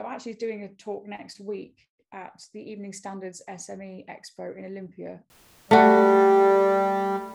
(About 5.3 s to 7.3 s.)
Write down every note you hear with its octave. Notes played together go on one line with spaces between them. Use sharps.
G3 A3 F#4